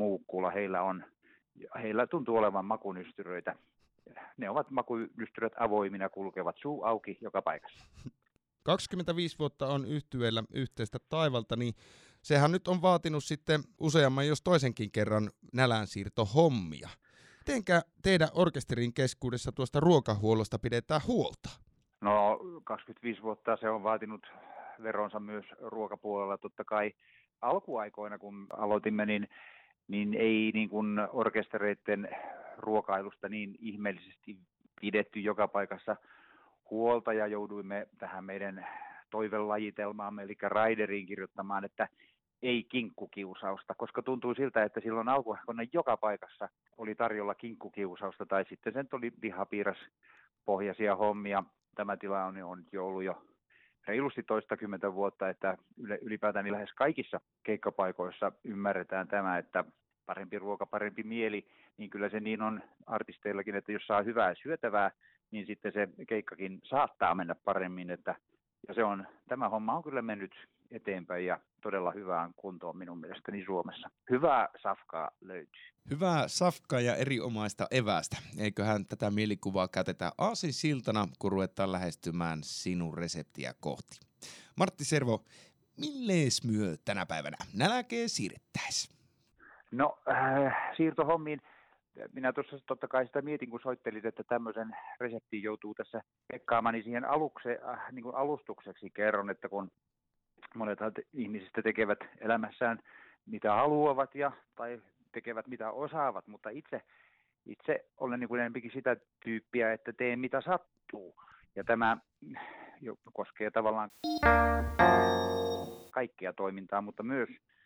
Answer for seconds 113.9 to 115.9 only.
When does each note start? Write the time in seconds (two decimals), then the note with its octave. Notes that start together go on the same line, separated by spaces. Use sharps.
114.04 D#4 F5
114.23 D2 A#3 D4
114.79 F#2 F3 A#3 A#4